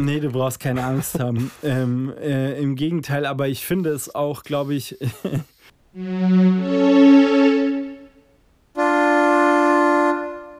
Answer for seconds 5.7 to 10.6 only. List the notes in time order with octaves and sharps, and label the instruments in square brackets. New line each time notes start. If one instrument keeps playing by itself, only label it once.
[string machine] F#3
C#4 A4 C#5
[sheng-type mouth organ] D4 F4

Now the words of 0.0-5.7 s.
Nee, du brauchst keine Angst haben. ähm, äh, Im Gegenteil, aber ich finde es auch, glaube ich,